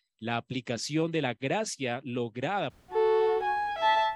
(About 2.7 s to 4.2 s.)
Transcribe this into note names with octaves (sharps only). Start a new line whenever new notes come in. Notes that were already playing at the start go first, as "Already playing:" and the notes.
F#4 A4
G#5
E5 A5